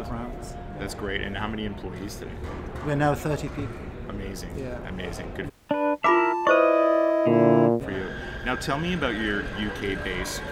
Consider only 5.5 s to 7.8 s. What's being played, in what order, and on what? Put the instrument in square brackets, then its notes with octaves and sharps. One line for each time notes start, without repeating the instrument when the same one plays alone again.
[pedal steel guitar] D4 B4
[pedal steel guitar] E4 A#4 E5 [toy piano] F4 B5 D6 [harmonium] A5
[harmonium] E4 D#5 [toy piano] B4 C5 C#6 [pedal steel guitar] D5 D#6
[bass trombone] A#2 [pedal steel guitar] D3 [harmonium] E4